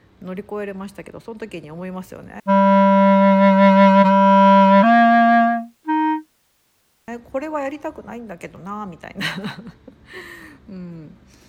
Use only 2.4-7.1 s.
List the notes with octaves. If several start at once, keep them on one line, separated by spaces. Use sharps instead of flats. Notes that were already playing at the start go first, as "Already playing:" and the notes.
G3
G3
A#3
D#4